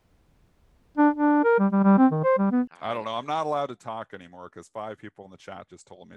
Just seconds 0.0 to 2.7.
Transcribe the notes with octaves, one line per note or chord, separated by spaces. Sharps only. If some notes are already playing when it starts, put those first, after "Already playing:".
D4
D4
A#4
G3
G3
G3
C4
D#3
C5
G3
B3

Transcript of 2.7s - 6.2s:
I don't know. I'm not allowed to talk anymore because five people in the chat just told me